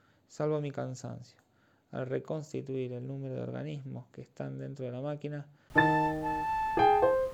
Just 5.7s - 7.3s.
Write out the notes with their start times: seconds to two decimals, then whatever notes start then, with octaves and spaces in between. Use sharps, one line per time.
5.75 D#3 A5 A6
6.23 A5
6.77 G#4 G5
7.02 C5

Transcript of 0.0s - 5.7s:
salvo mi cansancio. Al reconstituir el número de organismos que están dentro de la máquina,